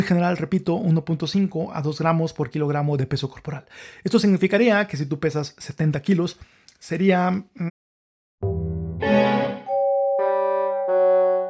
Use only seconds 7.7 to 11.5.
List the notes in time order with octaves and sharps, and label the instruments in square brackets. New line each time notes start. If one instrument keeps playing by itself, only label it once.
[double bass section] E2 [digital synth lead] G2
[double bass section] C3 [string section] G#3 B3 C#4 [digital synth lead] A4
[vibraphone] C#5 G5
[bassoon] G3
F#3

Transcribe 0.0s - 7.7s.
general, repito, 1.5 a 2 gramos por kilogramo de peso corporal. Esto significaría que si tú pesas 70 kilos, sería